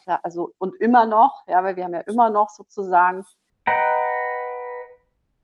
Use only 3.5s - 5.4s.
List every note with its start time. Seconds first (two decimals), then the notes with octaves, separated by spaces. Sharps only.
3.67 B4 D#5 F#5 G5 A#5